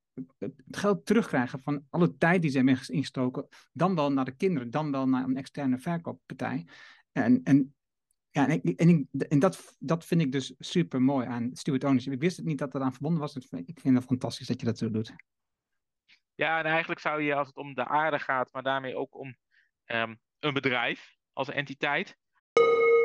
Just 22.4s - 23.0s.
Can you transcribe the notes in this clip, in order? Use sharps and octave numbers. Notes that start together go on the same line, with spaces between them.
A#4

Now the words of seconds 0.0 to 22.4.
het geld terugkrijgen van alle tijd die ze hebben ingestoken. Dan wel naar de kinderen, dan wel naar een externe verkooppartij. En, en ja, en, ik, en, ik, en dat, dat vind ik dus super mooi aan Steward Ownership. Ik wist het niet dat dat aan verbonden was. Dus ik vind het fantastisch dat je dat zo doet. Ja, en eigenlijk zou je, als het om de aarde gaat, maar daarmee ook om um, een bedrijf als entiteit,